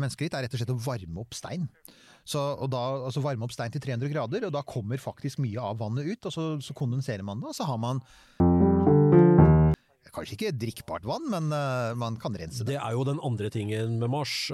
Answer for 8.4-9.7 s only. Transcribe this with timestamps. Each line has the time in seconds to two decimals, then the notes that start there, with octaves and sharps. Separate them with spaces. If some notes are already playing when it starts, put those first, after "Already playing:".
Already playing: F2
8.60 G3
8.87 D3
9.12 F3
9.38 D#2